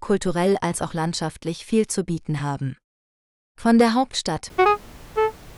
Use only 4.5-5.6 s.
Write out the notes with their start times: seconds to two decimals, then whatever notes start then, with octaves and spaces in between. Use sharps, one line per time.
4.59 F#4
4.66 G#4
5.17 A4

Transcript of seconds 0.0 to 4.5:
kulturell als auch landschaftlich viel zu bieten haben. Von der Hauptstadt